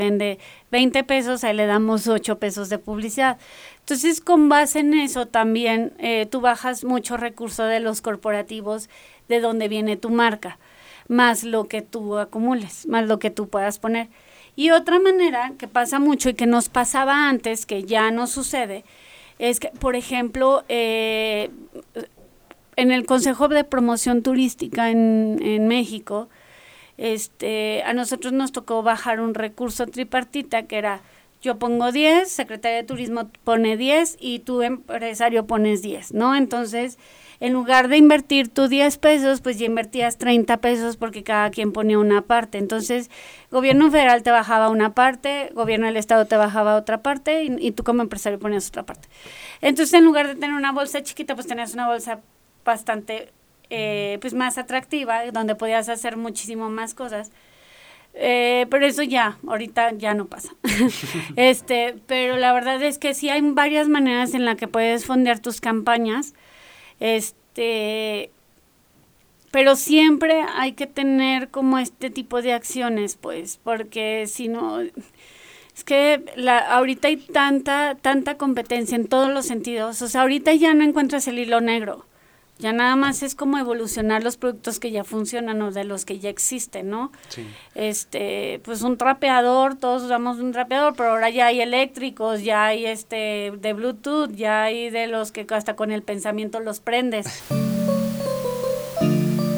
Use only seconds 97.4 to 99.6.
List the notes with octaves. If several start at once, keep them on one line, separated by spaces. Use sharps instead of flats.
C#3 F#3 A3 D5
C#5
C#5
C5
B4
C5
E5
D3 F3 A3 D4 F4 D#5
D5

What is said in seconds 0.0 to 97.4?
vende 20 pesos, ahí le damos 8 pesos de publicidad. Entonces, con base en eso también eh, tú bajas mucho recurso de los corporativos de donde viene tu marca, más lo que tú acumules, más lo que tú puedas poner. Y otra manera que pasa mucho y que nos pasaba antes, que ya no sucede, es que, por ejemplo, eh, en el Consejo de Promoción Turística en, en México, este, a nosotros nos tocó bajar un recurso tripartita que era yo pongo 10, Secretaría de Turismo pone 10 y tu empresario pones 10, ¿no? Entonces, en lugar de invertir tú 10 pesos, pues ya invertías 30 pesos porque cada quien ponía una parte. Entonces, gobierno federal te bajaba una parte, gobierno del estado te bajaba otra parte y, tú como empresario ponías otra parte. Entonces, en lugar de tener una bolsa chiquita, pues tenías una bolsa bastante, eh, pues más atractiva, donde podías hacer muchísimo más cosas. Eh, pero eso ya, ahorita ya no pasa. este, pero la verdad es que sí hay varias maneras en las que puedes fondear tus campañas. Este, pero siempre hay que tener como este tipo de acciones, pues, porque si no, es que la, ahorita hay tanta, tanta competencia en todos los sentidos. O sea, ahorita ya no encuentras el hilo negro. Ya nada más es como evolucionar los productos que ya funcionan o de los que ya existen, ¿no? Sí. Este, pues un trapeador, todos usamos un trapeador, pero ahora ya hay eléctricos, ya hay este de Bluetooth, ya hay de los que hasta con el pensamiento los prendes.